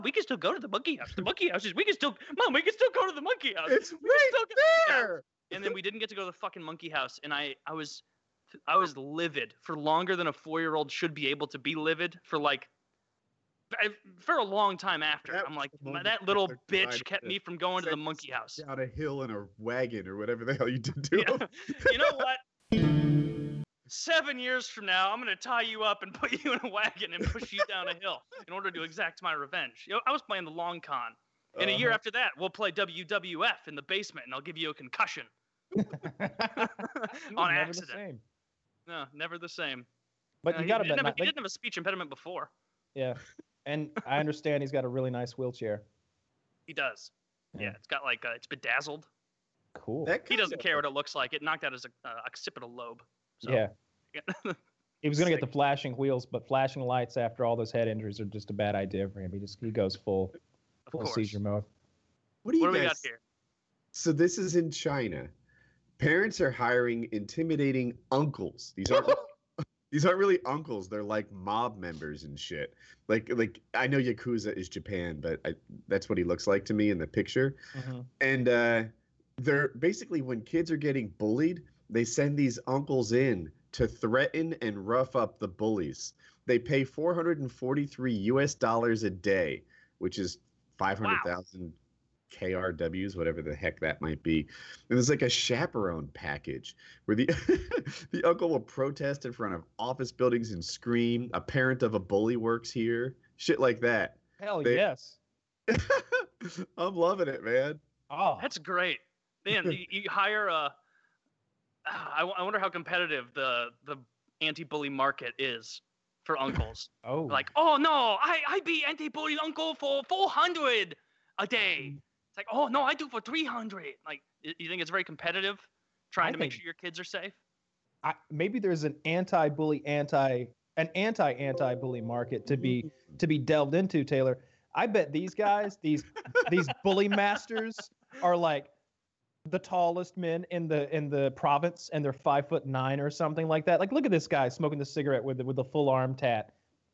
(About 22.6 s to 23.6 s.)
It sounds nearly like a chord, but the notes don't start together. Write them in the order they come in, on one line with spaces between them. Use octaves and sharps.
A3 E3 D3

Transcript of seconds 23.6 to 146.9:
seven years from now i'm going to tie you up and put you in a wagon and push you down a hill in order to exact my revenge you know, i was playing the long con and a year Uh-huh. after that we'll play wwf in the basement and i'll give you a concussion Never on the accident same. No never the same But Uh, you got to didn't, bet. have, not- he didn't have a speech impediment before. yeah, and I understand he's got a really nice wheelchair. He does. Yeah, Yeah. it's got like uh, it's bedazzled. Cool. He doesn't care what it looks like. It knocked out his uh, occipital lobe. So, yeah. yeah. He was going to get the flashing wheels, but flashing lights after all those head injuries are just a bad idea for him. He just he goes full of full course. seizure mode. What do you What do we guys? got here? So this is in China. Parents are hiring intimidating uncles. These aren't these aren't really uncles. They're like mob members and shit. Like like I know Yakuza is Japan, but I, that's what he looks like to me in the picture. Mhm. And uh, they're basically when kids are getting bullied, they send these uncles in to threaten and rough up the bullies. They pay 443 US dollars a day, which is 500,000 KRWs, whatever the heck that might be. And there's like a chaperone package where the the uncle will protest in front of office buildings and scream. A parent of a bully works here. Shit like that. Hell They- yes. I'm loving it, man. Oh, That's great. Man, you, you hire a. Ah, I, w- I wonder how competitive the the anti-bully market is for uncles. oh, like, oh no, I I beat anti-bully uncle for 400 a day. Like, oh no, I do for 300. Like, you think it's very competitive, trying I to make sure your kids are safe? I, maybe there's an anti-bully, anti an anti-anti-bully market to be to be delved into. Taylor, I bet these guys, these these bully masters, are like the tallest men in the in the province, and they're five foot nine or something like that. Like, look at this guy smoking the cigarette with the, with the full arm tat.